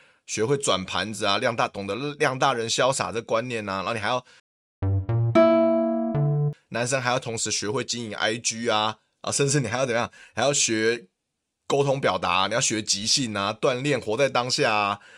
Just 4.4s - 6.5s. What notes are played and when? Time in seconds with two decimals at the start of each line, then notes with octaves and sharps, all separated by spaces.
4.82 G2
5.09 A#2
5.35 A#3 E4
6.14 D3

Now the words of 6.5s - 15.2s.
男生还要同时学会经营 IG 啊啊，甚至你还要怎样，还要学 沟通表达，你要学即兴啊，锻炼活在当下啊。